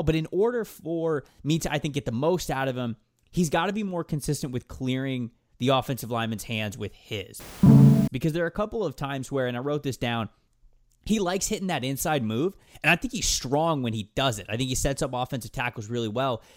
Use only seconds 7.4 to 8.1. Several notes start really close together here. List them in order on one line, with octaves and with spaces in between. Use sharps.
G3 C#3 A3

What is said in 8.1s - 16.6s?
Because there are a couple of times where, and I wrote this down, he likes hitting that inside move, and I think he's strong when he does it. I think he sets up offensive tackles really well.